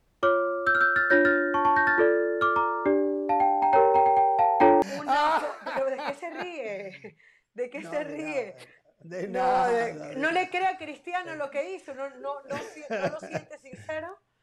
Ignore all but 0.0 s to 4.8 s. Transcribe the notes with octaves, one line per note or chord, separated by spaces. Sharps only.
F4 C#5 D6 F6
E6 G6
F6
E6 G6
F6 A6
D4 F4 C#5 G6 A#6
F6 A6
A5 C#6
A5 C#6
G6 A#6
F6 A6
F4 A4 D5
D6 F6
A#5 D6
D4 G4 D5
F5 A5
G5
G5 A#5
G4 A#4 C#5 G5 A#5
G5 A#5
G5
G5
F5 A5
D4 F4 A4 C#5 G5 A#5